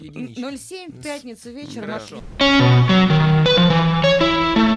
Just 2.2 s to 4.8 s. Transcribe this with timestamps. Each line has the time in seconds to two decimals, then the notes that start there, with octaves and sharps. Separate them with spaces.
2.41 C#4
2.60 B2
2.89 F#3
3.10 D#3
3.46 B4
3.57 F3
3.70 E3
4.04 C#5
4.21 E4
4.56 A3